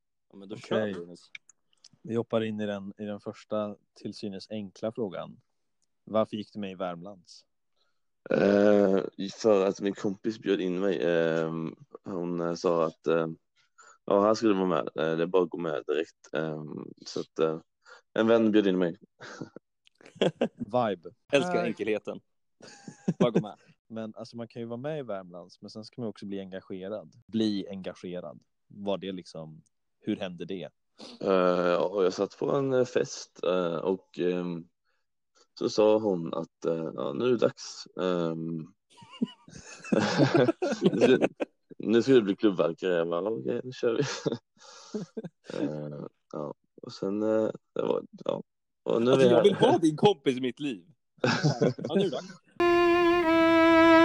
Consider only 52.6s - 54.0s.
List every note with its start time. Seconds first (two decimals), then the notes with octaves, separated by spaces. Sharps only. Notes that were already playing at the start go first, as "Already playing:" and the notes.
Already playing: F4
53.26 E4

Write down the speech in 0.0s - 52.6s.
Ja, men då Okej. kör vi Linus. Vi hoppar in i den, i den första till synes enkla frågan. Varför gick du med i Värmlands? Eh, för att min kompis bjöd in mig. Eh, hon sa att eh, ja, här skulle du vara med. Eh, det är bara att gå med direkt. Eh, så att eh, en vän bjöd in mig. Vibe. Älskar Nej. enkelheten. Bara gå med. Men alltså man kan ju vara med i Värmlands, men sen ska man också bli engagerad. Bli engagerad. Var det liksom, hur hände det? Ja, jag satt på en eh, fest eh, och ehm, så sa hon att eh, ja, nu är det dags. Ehm, nu, ska du bli klubbverkare. Jag bara, okej, nu kör vi. Ja, och sen, eh, det var, ja. Och nu är Alltså, vi jag vill här. ha din kompis i mitt liv. Ja, nu är dags.